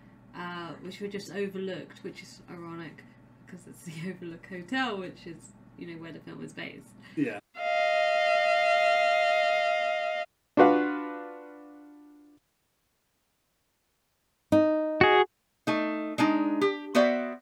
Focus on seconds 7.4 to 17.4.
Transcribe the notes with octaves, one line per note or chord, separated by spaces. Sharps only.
D#5 F5
D4 F4 F#4 B4 F5
D#4
F#4 G#4
A3 D#4
G#3 D4 D#4
G4
B3 F#4 C5 D5 E5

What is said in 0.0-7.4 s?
uh, which were just overlooked, which is ironic because it's the Overlook Hotel, which is, you know, where the film is based. Yeah.